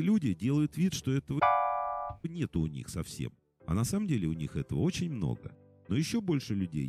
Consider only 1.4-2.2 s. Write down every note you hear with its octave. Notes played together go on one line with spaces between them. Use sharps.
D5 F5 F#5 G#5 B5 D6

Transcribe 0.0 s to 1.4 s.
люди делают вид, что этого